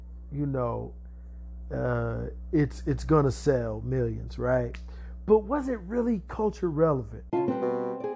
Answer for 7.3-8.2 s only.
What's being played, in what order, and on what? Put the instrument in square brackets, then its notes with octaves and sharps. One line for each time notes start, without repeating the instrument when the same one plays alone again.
[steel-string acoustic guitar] C#3 C#4 A5 [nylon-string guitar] F4 F5
[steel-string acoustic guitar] G3 B4 C5 [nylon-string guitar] C4
[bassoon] B2
[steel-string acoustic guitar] G#4 D5